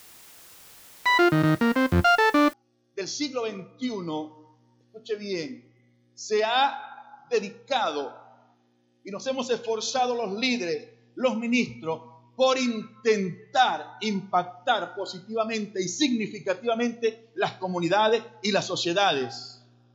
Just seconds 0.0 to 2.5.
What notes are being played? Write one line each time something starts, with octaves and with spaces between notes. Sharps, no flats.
B5
F4
D#3
D#3
A#3
C4
F2
F5
A4
D4